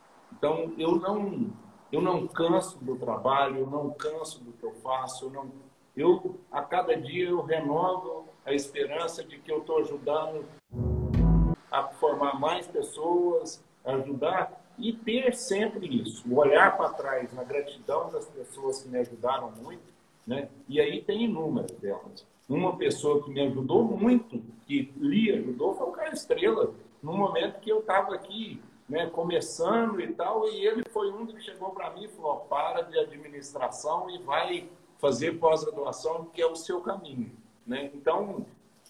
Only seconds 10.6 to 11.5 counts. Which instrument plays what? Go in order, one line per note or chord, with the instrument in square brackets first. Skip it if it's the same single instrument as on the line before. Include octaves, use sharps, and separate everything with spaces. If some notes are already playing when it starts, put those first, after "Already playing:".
[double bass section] D2 G#2 B2
[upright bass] G#1 G#2 [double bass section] D3 E3 B3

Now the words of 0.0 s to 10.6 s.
Então, eu não, eu não canso do trabalho, eu não canso do que eu faço, eu não, eu a cada dia eu renovo a esperança de que eu estou ajudando